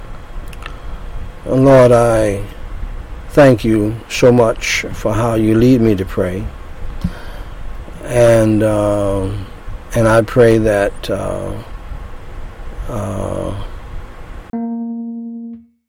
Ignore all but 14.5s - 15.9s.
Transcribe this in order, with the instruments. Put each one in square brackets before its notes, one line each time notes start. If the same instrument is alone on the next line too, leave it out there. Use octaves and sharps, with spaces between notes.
[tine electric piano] A#3